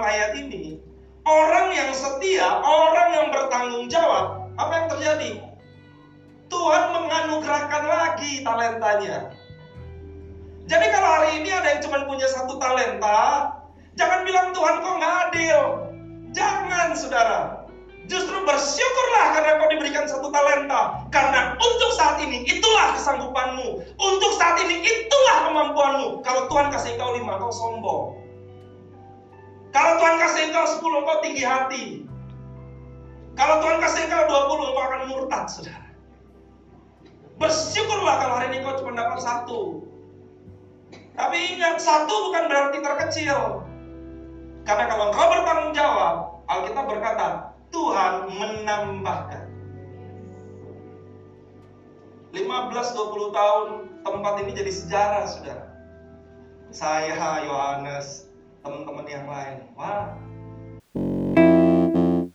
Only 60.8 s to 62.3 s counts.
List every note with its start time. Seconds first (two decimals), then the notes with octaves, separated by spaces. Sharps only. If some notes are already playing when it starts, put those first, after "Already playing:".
60.95 F#1
61.37 F2 E4
61.94 F2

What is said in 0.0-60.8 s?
ayat ini, orang yang setia, orang yang bertanggung jawab, apa yang terjadi? Tuhan menganugerahkan lagi talentanya. Jadi kalau hari ini ada yang cuma punya satu talenta, jangan bilang Tuhan kok nggak adil. Jangan saudara. Justru bersyukurlah karena kau diberikan satu talenta. Karena untuk saat ini itulah kesanggupanmu. Untuk saat ini itulah kemampuanmu. Kalau Tuhan kasih kau lima, kau sombong. Kalau Tuhan kasih kau sepuluh, kau tinggi hati. Kalau Tuhan kasih kau dua puluh, kau akan murtad, saudara. Bersyukurlah kalau hari ini kau cuma dapat satu. Tapi ingat, satu bukan berarti terkecil. Karena kalau kau bertanggung jawab, Alkitab berkata, Tuhan menambahkan. 15-20 tahun tempat ini jadi sejarah, sudah. Saya, Yohanes, teman-teman yang lain. Wah,